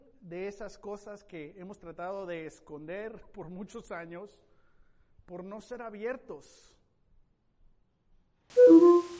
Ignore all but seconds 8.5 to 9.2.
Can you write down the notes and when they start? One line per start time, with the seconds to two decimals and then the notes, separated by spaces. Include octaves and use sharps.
8.56 B4
8.68 E4
8.80 F4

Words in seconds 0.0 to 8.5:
de esas cosas que hemos tratado de esconder por muchos años, por no ser abiertos